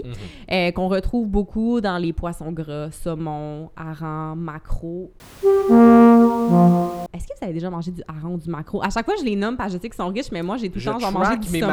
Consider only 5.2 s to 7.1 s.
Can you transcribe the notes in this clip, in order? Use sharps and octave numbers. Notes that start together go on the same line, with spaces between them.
G4
A#3
F3